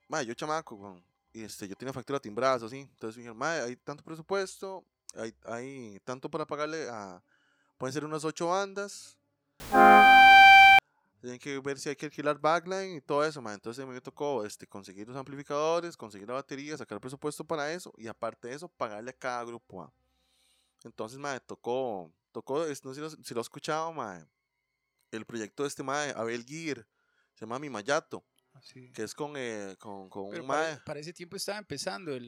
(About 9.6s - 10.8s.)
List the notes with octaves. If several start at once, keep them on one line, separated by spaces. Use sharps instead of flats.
G#3 C4 F4 G5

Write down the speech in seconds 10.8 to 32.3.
Tienen que ver si hay que alquilar backline y todo eso, ma. Entonces me tocó este, conseguir los amplificadores, conseguir la batería, sacar presupuesto para eso. Y aparte de eso, pagarle a cada grupo, ma. Entonces, ma, tocó. Tocó, es- no sé si lo, si lo has escuchado, ma. El proyecto de este, ma, Abel Gear. Se llama Mi Mayato Así. que es con, eh, con, con Pero un para, mae. para ese tiempo estaba empezando el...